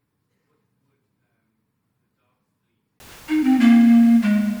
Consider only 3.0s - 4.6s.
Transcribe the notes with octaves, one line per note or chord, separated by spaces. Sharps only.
D#4
C4
A#3
G#3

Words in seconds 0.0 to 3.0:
what would um, the Dark Fleet,